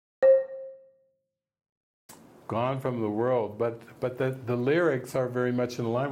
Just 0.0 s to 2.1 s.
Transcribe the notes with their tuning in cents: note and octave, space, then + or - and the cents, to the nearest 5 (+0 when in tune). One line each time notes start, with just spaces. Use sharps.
C5 +35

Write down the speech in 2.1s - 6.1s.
gone from the world. But but the the lyrics are very much in line